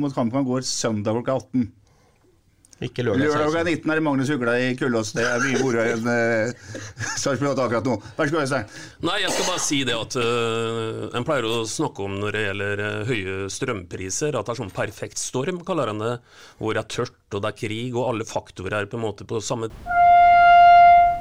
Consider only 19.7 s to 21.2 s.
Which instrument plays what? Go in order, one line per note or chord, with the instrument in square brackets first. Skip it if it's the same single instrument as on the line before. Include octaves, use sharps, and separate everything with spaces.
[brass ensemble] F5